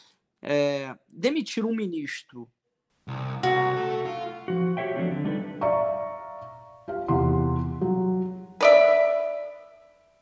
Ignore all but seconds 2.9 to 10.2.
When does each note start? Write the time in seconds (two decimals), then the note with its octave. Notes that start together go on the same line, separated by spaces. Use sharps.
3.08 C2
3.43 C2 F#4
3.77 A3 A4
4.05 F4
4.48 F3 F#4
4.77 F#4 G4 B4 C#5 E5 G5
4.95 F3 F#3 A3 C4 D4 F4
5.11 D3
5.25 G3 D4 D#4 A4 B4
5.61 D5 E5 F5 A#5 C#6
6.88 F4 G4 F5
7.08 E2 C3 E4 G4 F#5 C6
7.81 F#3
8.61 B4 D5 E5